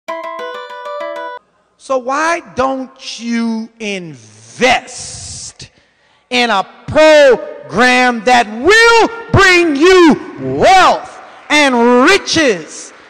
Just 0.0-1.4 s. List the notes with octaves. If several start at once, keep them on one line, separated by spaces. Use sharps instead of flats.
E4 C6
E4
B4
D5
B4
D5
E4
B4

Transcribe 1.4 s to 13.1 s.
So why don't you invest in a program that will bring you wealth and riches